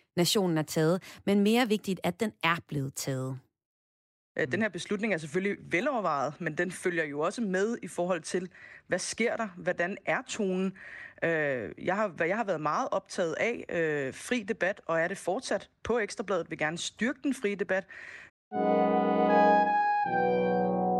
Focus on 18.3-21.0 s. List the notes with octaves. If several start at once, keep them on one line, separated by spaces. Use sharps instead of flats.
F#2 D#3 G#3 B3 F#5
F#5
G#5
G#5
E2 B2 F#3 B3 G5